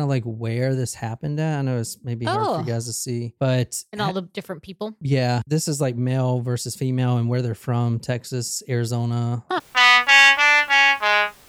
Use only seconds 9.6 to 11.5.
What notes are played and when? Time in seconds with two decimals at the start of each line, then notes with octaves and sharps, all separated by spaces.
9.76 B3
10.08 C#4
10.38 D4
10.70 C#4
11.02 G#3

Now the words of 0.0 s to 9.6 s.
of like where this happened at. I know it's maybe hard for Oh. you guys to see, but And all the different people. Yeah, this is like male versus female and where they're from Texas, Arizona, Huh.